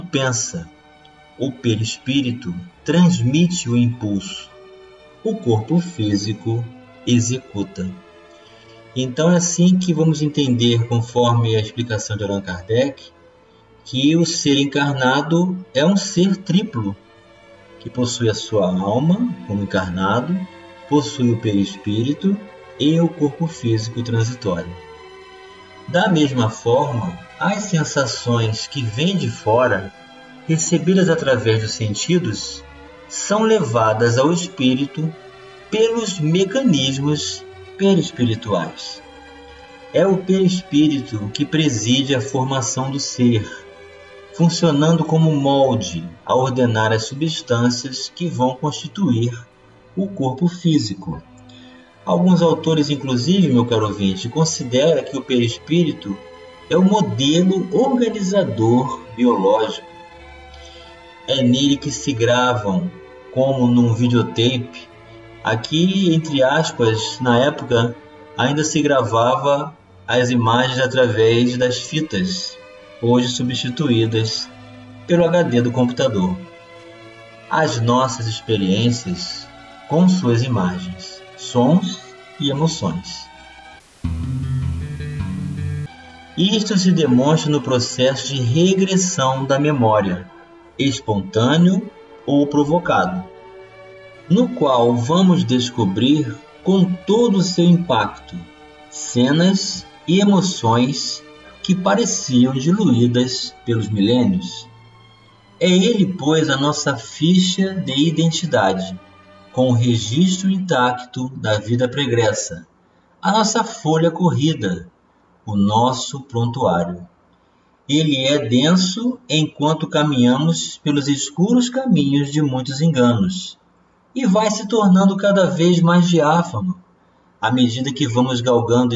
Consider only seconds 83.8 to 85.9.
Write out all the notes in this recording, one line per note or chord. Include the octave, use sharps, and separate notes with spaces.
E2 B3
C3
C3
E2
D3
D3
F#2
D3
D3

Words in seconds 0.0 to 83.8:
pensa, o perispírito transmite o impulso, o corpo físico executa. Então é assim que vamos entender, conforme a explicação de Allan Kardec, que o ser encarnado é um ser triplo, que possui a sua alma como encarnado, possui o perispírito e o corpo físico transitório. Da mesma forma, as sensações que vêm de fora, recebidas através dos sentidos, são levadas ao espírito pelos mecanismos perispirituais. É o perispírito que preside a formação do ser, funcionando como molde a ordenar as substâncias que vão constituir o corpo físico. Alguns autores, inclusive, meu caro ouvinte, consideram que o perispírito é o modelo organizador biológico. É nele que se gravam, como num videotape. Aqui, entre aspas, na época, ainda se gravava as imagens através das fitas, hoje substituídas pelo HD do computador. As nossas experiências com suas imagens, sons e emoções.